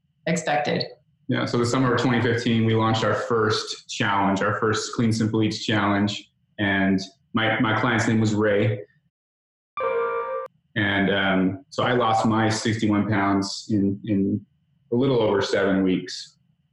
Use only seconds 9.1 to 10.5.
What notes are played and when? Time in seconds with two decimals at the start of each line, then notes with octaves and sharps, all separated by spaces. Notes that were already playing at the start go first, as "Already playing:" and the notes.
9.77 D6
9.80 C5
9.83 A#4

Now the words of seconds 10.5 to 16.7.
And um, so I lost my 61 pounds in, in a little over seven weeks